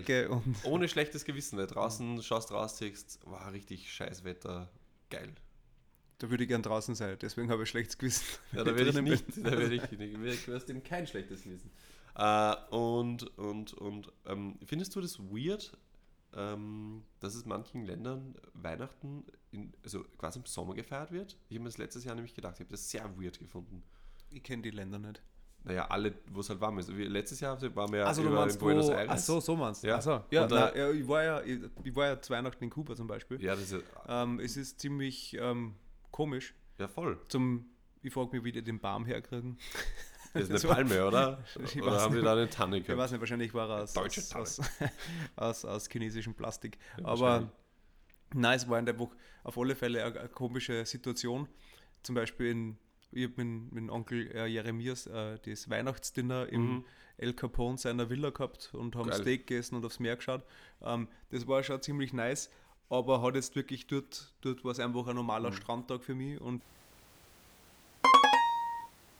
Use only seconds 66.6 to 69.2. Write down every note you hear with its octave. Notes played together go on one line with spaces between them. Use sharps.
C6
C#6
G#5
A#5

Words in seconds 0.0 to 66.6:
Decke und ohne schlechtes Gewissen. Weil draußen schaust raus, siehst, war richtig scheiß Wetter, geil. Da würde ich gern draußen sein, deswegen habe ich schlechtes Gewissen. Ja, da werde ich nicht, da werde ich nicht, du wirst ihm kein schlechtes Gewissen. Äh, und und, und ähm, findest du das weird, ähm, dass es in manchen Ländern Weihnachten in, also quasi im Sommer gefeiert wird? Ich habe mir das letztes Jahr nämlich gedacht, ich habe das sehr weird gefunden. Ich kenne die Länder nicht. Naja, alle, wo es halt warm ist. Letztes Jahr waren wir ja Also in Buenos wo, Aires. ach so, so meinst du. Ja. Ach so. ja, da- na, ja, ich, war ja, ich, ich war ja zu Weihnachten in Kuba zum Beispiel. Ja, das ist ja, Ähm, es ist ziemlich ähm, komisch. ja voll. Zum, ich frage mich, wie die den Baum herkriegen. Das ist eine So. Palme, oder? Ich Oder haben die nicht. da eine Tanne Ich gehabt? weiß nicht, wahrscheinlich war er aus, Deutsche Tanne. aus, aus, aus chinesischem Plastik. Ja, Aber nein, es war in der Woche auf alle Fälle eine, eine komische Situation. Zum Beispiel in, ich habe mit, mit dem Onkel äh, Jeremias äh, das Weihnachtsdinner im Mhm. El Capone seiner Villa gehabt und haben Geil. Steak gegessen und aufs Meer geschaut. Ähm, das war schon ziemlich nice, aber hat jetzt wirklich dort, dort war es einfach ein normaler Strandtag für mich und